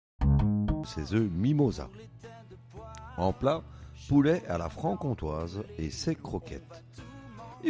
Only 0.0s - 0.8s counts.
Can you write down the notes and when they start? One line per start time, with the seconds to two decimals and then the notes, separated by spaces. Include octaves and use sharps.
0.21 C#2
0.39 G#2
0.68 D#3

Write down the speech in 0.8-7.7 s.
ses œufs mimosa. En plat, poulet à la franc-comtoise et ses croquettes. Et